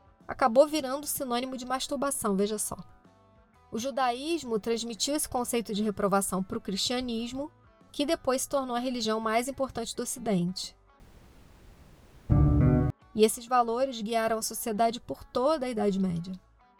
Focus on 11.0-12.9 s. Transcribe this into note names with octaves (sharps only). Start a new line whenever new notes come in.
D1 B1 D3
B2